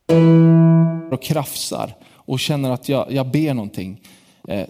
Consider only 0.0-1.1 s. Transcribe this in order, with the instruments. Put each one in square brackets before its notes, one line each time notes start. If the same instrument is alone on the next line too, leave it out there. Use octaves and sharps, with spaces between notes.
[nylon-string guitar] E3 E4 B4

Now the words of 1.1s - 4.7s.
och krafsar och känner att jag, jag ber någonting Eh,